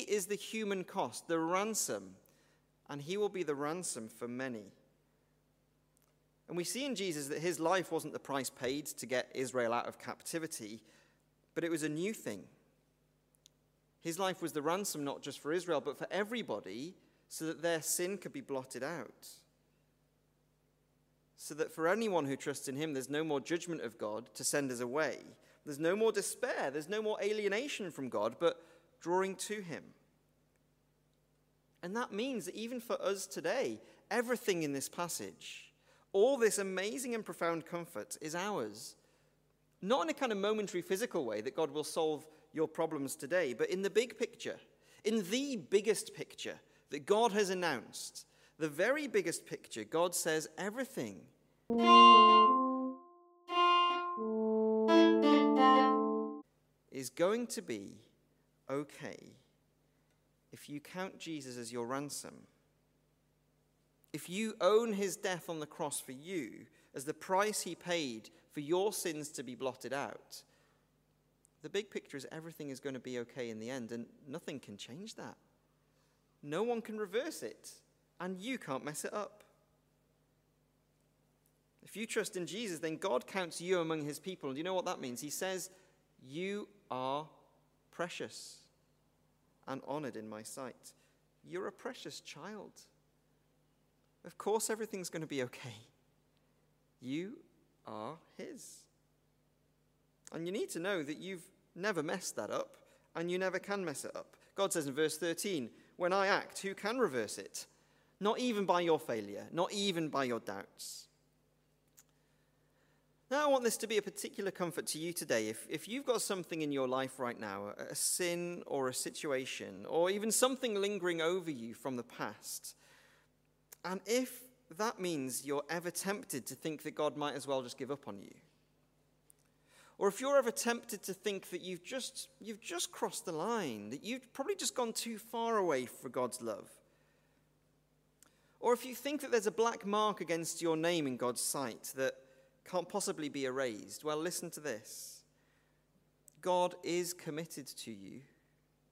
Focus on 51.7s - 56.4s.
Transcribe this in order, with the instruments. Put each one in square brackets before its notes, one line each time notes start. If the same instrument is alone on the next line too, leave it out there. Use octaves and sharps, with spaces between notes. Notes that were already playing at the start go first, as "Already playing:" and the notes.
Already playing: [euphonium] A#3
[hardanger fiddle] F4
[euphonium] A3
C4
[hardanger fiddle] F4
[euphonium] A3
[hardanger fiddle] E4
D4
C4